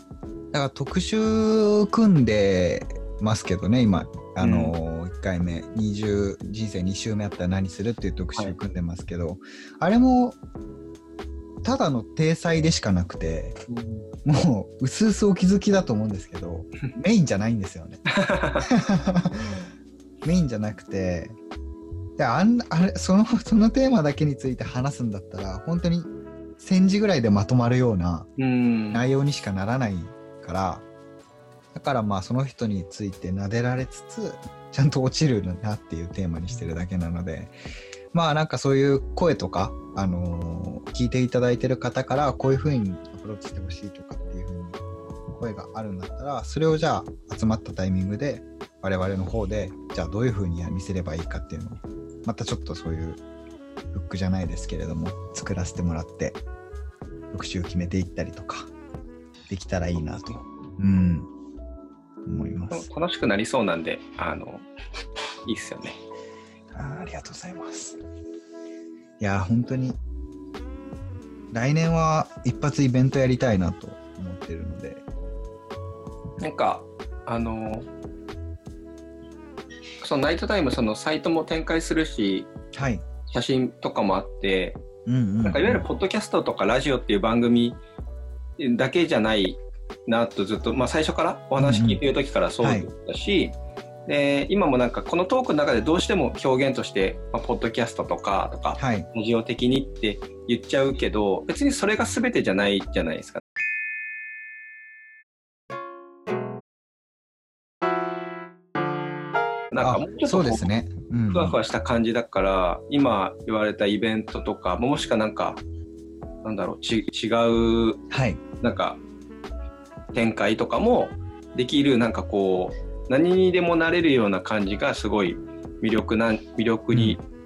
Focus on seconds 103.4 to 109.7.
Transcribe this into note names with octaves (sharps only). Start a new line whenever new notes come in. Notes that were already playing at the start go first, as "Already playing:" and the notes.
A6 C7 C#7 D#7
C#4 F4 C#5
B2 F#3 G#3 A3
F3 E4 F#4
D3 F3
G#4 A#4 F5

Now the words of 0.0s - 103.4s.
だから特集組んでますけどね、今。あのー、1回目、20、人生2周目あったら何するっていう特集組んでますけど、あれも、ただの体裁でしかなくて、もう、うすうすお気づきだと思うんですけど、メインじゃないんですよね。メインじゃなくて、であんあれその、 そのテーマだけについて話すんだったら、本当に 1000字ぐらいでまとまるようなうん。内容にしかならないから、だからまあその人について撫でられつつ、ちゃんと落ちるなっていうテーマにしてるだけなので、まあなんかそういう声とか、あのー聞いていただいてる方からこういう風にアプローチしてほしいとかっていう風に声があるんだったら、それをじゃあ集まったタイミングで我々の方で、じゃあどういう風に見せればいいかっていうのを、またちょっとそういうフックじゃないですけれども、作らせてもらって、復習決めていったりとか、できたらいいなと、うん、思います。楽しくなりそうなんで、あの、いいっすよね。あーありがとうございます。いやー、本当に、来年は一発イベントやりたいなと思ってるので、なんか、あの、そのナイトタイム、そのサイトも展開するし、はい。写真とかもあって、うんうん。なんかいわゆるポッドキャストとかラジオっていう番組だけじゃないなとずっと、まあ最初からお話聞いてる時からそうだったし、で、今もなんかこのトークの中でどうしても表現として、まあ、ポッドキャストとか、とか、はい。ラジオ的にって言っちゃうけど、別にそれが全てじゃないじゃないですか。